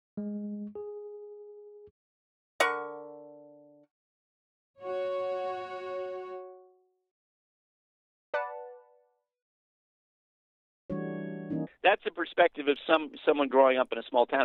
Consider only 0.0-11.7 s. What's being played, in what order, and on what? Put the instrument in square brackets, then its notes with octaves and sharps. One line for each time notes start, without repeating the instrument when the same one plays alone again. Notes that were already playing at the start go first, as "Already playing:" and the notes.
[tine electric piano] G#3
G#4
[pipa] D3 A#4 F#5 C#6
[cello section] F#4 C#5
[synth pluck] B4 D5 F#5 A5
[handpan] E3 G3 A3 D4 F#4 C#5
E3 A#3 C#4 D#4